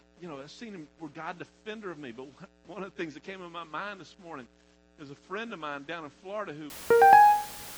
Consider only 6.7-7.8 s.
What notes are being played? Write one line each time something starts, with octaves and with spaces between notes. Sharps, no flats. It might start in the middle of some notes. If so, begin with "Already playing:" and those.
A#4
G5
G#5